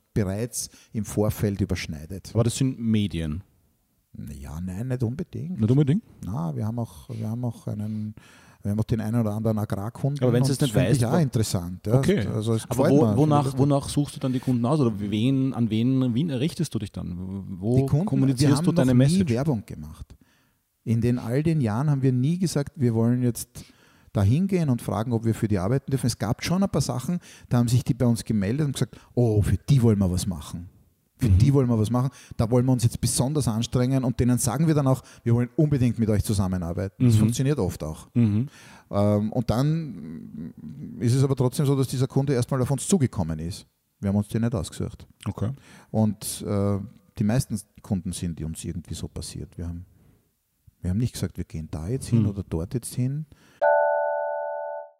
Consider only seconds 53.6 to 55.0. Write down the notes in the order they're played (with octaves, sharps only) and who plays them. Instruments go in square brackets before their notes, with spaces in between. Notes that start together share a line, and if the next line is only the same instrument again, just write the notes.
[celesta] D5 E5 F#5 G5 A5 F#6